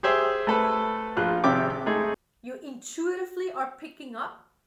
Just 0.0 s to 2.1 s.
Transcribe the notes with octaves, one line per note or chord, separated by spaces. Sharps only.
G4 G#4 C5 E5
A3 A4 B4
A#1 F4 F#6
G#1 C3 F3 E5 G5 D6
G#3 A3 D#4 G#4